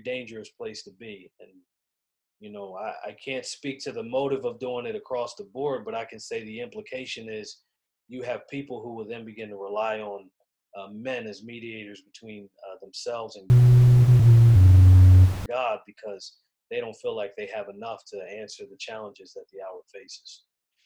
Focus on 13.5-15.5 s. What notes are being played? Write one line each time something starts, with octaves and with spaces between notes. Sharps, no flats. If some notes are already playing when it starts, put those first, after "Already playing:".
Already playing: B2
B2
A#2
F#2